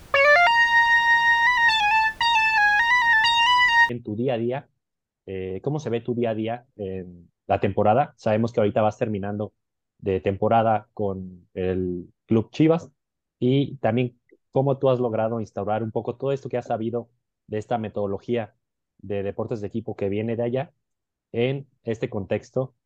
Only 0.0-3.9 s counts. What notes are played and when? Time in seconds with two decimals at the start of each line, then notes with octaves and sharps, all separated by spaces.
0.14 C#5
0.25 D5
0.36 F5
0.47 A#5
1.47 B5
1.57 A#5
1.68 A5
1.80 G#5
1.91 A5
2.21 A#5
2.35 A5
2.58 G#5
2.79 A#5
2.90 B5
3.02 A#5
3.13 A5
3.24 A#5
3.46 B5
3.68 A#5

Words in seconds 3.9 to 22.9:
en tu día a día, eh, cómo se ve tu día a día en la temporada. Sabemos que ahorita vas terminando de temporada con el Club Chivas y también cómo tú has logrado instaurar un poco todo esto que has sabido de esta metodología de deportes de equipo que viene de allá en este contexto,